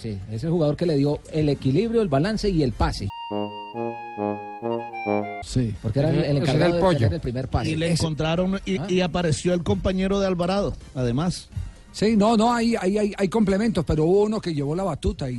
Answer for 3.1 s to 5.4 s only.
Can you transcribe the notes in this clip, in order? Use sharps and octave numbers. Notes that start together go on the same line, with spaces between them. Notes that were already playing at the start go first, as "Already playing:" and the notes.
Already playing: A#5
G#2
A#2 G#5
G#2
A#2 G#5
A#5
G#5
G5
G#2
F5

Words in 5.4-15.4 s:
Sí. Porque era el, el Ese era encargado el de pollo. tener el primer pase. Y le Ese- encontraron y, Ah. y apareció el compañero de Alvarado, además. Sí, no, no, hay, hay, hay, complementos, pero hubo uno que llevó la batuta y